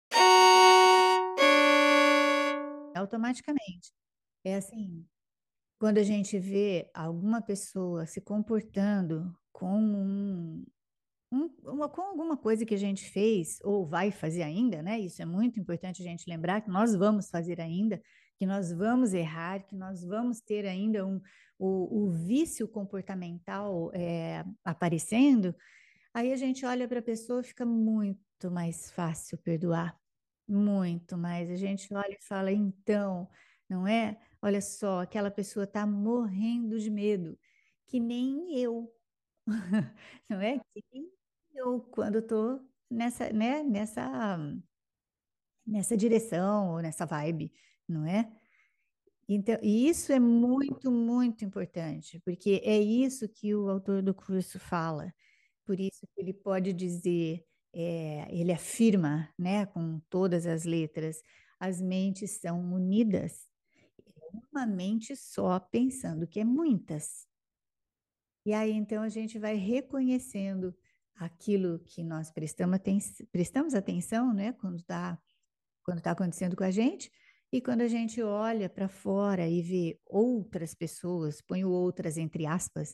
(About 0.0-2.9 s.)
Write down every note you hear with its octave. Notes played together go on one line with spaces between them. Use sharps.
F#4 A#5
D4 C#5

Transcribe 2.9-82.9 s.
Automaticamente. É assim, quando a gente vê alguma pessoa se comportando com um, um, uma, com alguma coisa que a gente fez ou vai fazer ainda, né? Isso é muito importante a gente lembrar que nós vamos fazer ainda, que nós vamos errar, que nós vamos ter ainda um, o, o vício comportamental é, aparecendo. Aí a gente olha para a pessoa, fica muito mais fácil perdoar, muito mais. A gente olha e fala, então, não é? Olha só, aquela pessoa está morrendo de medo, que nem eu, não é? Que nem eu quando estou nessa, né, nessa, nessa direção ou nessa vibe, não é? Então, e isso é muito, muito importante, porque é isso que o autor do curso fala por isso que ele pode dizer, é, ele afirma, né, com todas as letras, as mentes são unidas, uma mente só pensando que é muitas. E aí então a gente vai reconhecendo aquilo que nós prestamos, aten prestamos atenção, né, quando está quando tá acontecendo com a gente, e quando a gente olha para fora e vê outras pessoas, ponho outras entre aspas,